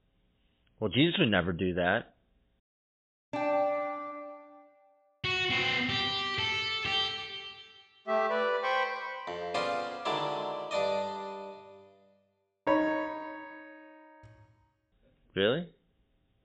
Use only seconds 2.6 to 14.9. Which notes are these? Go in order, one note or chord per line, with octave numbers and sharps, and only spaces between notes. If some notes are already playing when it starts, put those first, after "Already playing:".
D4 G5
F#4
C4 B4
G4
A4
G4
A3 G4 E5
B4 D5
C5 G5 B5 C#6
F2
B3 C#4 F4 G#4 C5 D5
D3 D#3 F#3 G#3 E4 D5
G2 D4 D5 D#5
D#4 C#5 B5